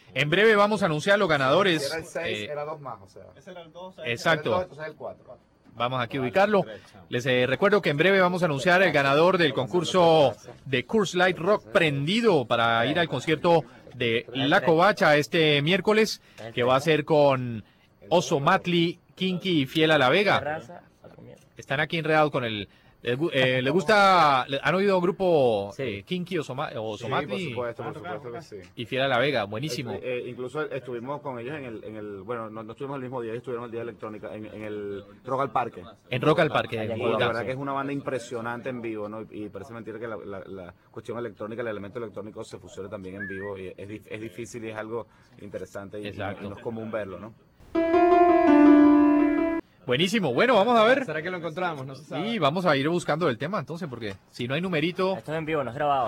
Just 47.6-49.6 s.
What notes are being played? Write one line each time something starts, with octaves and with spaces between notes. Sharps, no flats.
E4
F4
F4
E4
D4
E4
E4
E4
E4